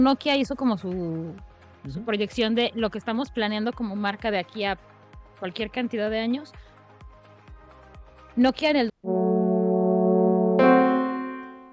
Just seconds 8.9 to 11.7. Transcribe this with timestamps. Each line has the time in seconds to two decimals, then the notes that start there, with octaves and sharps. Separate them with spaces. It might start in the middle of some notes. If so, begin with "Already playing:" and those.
9.06 F#3 A3
10.59 C4 F#4